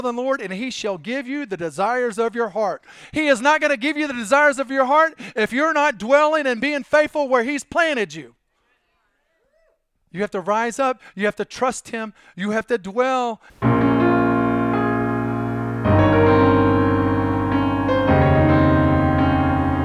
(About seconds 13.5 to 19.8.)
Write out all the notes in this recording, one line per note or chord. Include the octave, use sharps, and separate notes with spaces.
A#1 A#2 C#4
C#4
F4
G#4
G1 G2 D#3 D#5
C#5
A#4
C4
C#4
C#4
C5
F1 D#2 C#3 D#5
C#5
D#4
C4
C#4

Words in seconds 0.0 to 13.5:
the Lord, and he shall give you the desires of your heart. He is not going to give you the desires of your heart if you're not dwelling and being faithful where he's planted you. You have to rise up. You have to trust Him. You have to dwell